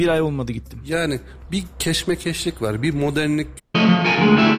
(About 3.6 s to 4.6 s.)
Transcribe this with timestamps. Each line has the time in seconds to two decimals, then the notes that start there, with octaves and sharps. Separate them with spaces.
3.75 F3 A3 C#5 D#5
3.88 F3
4.04 A4 A#4 G#5
4.17 D2 G#3
4.37 G3 A3 E4 E5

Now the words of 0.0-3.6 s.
bir ay olmadı gittim. Yani bir keşmekeşlik var, bir modernlik